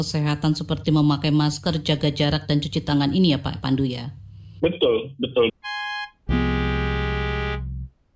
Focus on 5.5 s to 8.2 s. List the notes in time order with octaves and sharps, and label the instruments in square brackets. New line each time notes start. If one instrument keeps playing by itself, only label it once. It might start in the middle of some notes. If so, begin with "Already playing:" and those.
[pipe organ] G#5 C6
[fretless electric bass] C2 F3 B3 [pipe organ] G#3 G4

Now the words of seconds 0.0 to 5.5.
kesehatan seperti memakai masker, jaga jarak, dan cuci tangan ini ya Pak Pandu ya? Betul, betul.